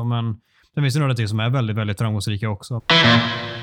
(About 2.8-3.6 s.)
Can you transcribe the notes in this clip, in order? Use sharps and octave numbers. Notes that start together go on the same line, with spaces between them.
E3
A#2